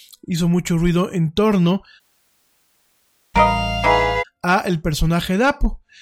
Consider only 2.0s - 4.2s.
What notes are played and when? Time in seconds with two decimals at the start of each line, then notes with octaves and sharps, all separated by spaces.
3.36 A1 G3 A#4 B4 D#5 F5
3.84 E3 D#4 E4 G#4 B4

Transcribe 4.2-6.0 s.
a el personaje de Apo,